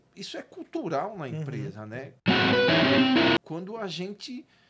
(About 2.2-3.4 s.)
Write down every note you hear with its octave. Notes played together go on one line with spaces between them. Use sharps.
F#3 G#3 A3 C4 F#4 F#5
B4
E3 D#4 E4 G#4 C#5 E5
C4 C#4 G4
C4
E4 F4 A#4 E5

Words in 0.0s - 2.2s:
isso é cultural na Uhum. empresa, né?